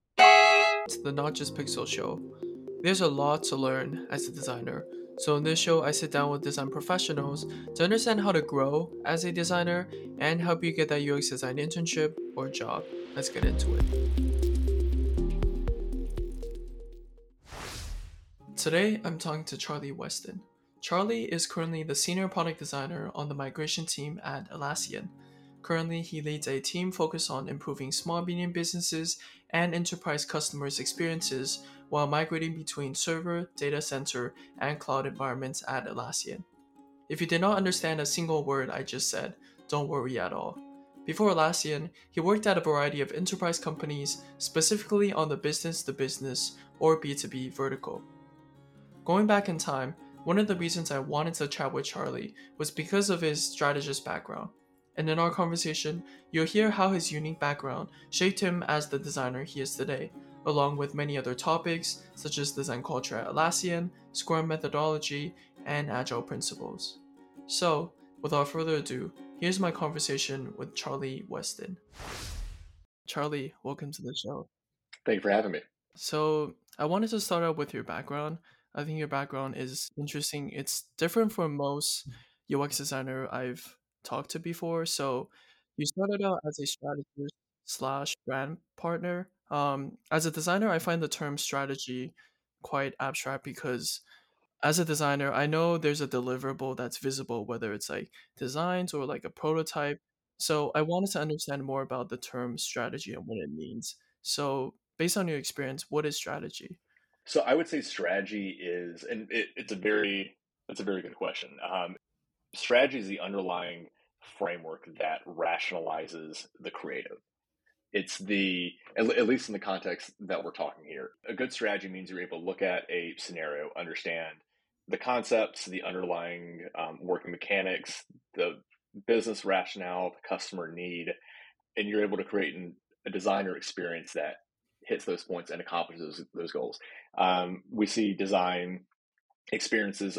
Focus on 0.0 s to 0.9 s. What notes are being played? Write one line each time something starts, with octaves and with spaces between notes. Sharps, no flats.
G#4 E5 F#5 C#6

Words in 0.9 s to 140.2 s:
to the Not Just Pixel Show. There's a lot to learn as a designer, so in this show, I sit down with design professionals to understand how to grow as a designer and help you get that UX design internship or job. Let's get into it. Today, I'm talking to Charlie Weston. Charlie is currently the senior product designer on the migration team at Atlassian Currently, he leads a team focused on improving small medium businesses and enterprise customers' experiences while migrating between server, data center, and cloud environments at Atlassian. If you did not understand a single word I just said, don't worry at all. Before Atlassian, he worked at a variety of enterprise companies, specifically on the business to business or B2B vertical. Going back in time, one of the reasons I wanted to chat with Charlie was because of his strategist background. And in our conversation, you'll hear how his unique background shaped him as the designer he is today, along with many other topics such as design culture at Atlassian, Scrum methodology, and Agile principles. So, without further ado, here's my conversation with Charlie Weston. Charlie, welcome to the show. Thank you for having me. So, I wanted to start out with your background. I think your background is interesting. It's different from most UX designer I've talked to before. So you started out as a strategist slash brand partner. Um, as a designer, I find the term strategy quite abstract because as a designer, I know there's a deliverable that's visible, whether it's like designs or like a prototype. So I wanted to understand more about the term strategy and what it means. So based on your experience, what is strategy? So I would say strategy is, and it, it's a very, it's a very good question. Um, strategy is the underlying framework that rationalizes the creative. It's the, at least in the context that we're talking here, a good strategy means you're able to look at a scenario, understand the concepts, the underlying um, working mechanics, the business rationale, the customer need, and you're able to create an, a designer experience that hits those points and accomplishes those, those goals. Um, we see design experiences,